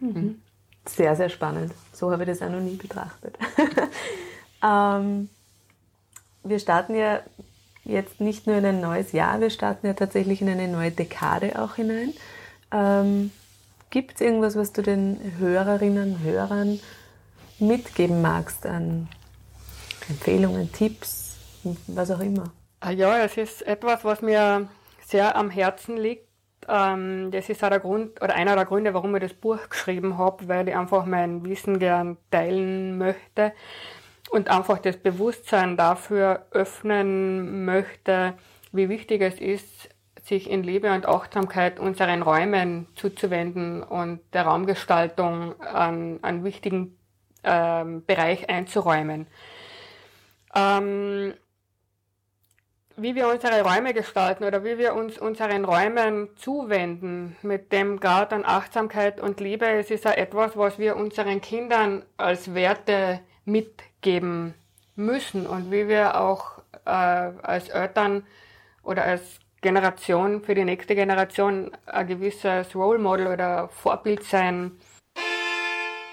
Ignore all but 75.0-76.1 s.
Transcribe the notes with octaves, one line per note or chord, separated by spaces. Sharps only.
F4 A4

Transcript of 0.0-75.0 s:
Mhm. Mhm. Sehr, sehr spannend. So habe ich das auch noch nie betrachtet. ähm, wir starten ja jetzt nicht nur in ein neues Jahr, wir starten ja tatsächlich in eine neue Dekade auch hinein. Ähm, Gibt es irgendwas, was du den Hörerinnen Hörern mitgeben magst an Empfehlungen, Tipps, was auch immer? Ah ja, es ist etwas, was mir sehr am Herzen liegt. Ähm, das ist auch der Grund oder einer der Gründe, warum ich das Buch geschrieben habe, weil ich einfach mein Wissen gern teilen möchte und einfach das Bewusstsein dafür öffnen möchte, wie wichtig es ist, sich in Liebe und Achtsamkeit unseren Räumen zuzuwenden und der Raumgestaltung an einen wichtigen ähm, Bereich einzuräumen. Ähm, wie wir unsere Räume gestalten oder wie wir uns unseren Räumen zuwenden mit dem Grad an Achtsamkeit und Liebe, es ist ja etwas, was wir unseren Kindern als Werte mitgeben müssen und wie wir auch äh, als Eltern oder als Generation für die nächste Generation ein gewisses Role Model oder Vorbild sein